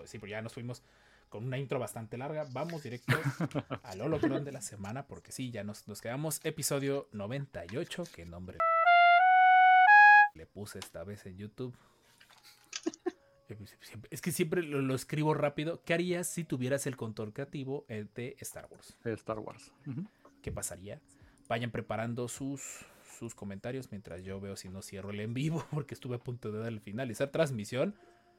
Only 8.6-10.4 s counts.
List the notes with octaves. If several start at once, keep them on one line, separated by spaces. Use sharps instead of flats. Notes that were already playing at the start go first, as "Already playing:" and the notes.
Already playing: E5
F5
F#5
G#5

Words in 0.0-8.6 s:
Sí, pero ya nos fuimos con una intro bastante larga, vamos directo al holocron de la semana, porque sí, ya nos, nos quedamos episodio 98, que nombre